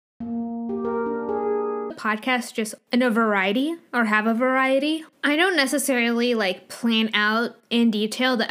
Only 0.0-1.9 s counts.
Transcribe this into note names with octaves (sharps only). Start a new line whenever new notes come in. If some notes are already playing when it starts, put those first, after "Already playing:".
A#3
G4
A#4
D4
G#4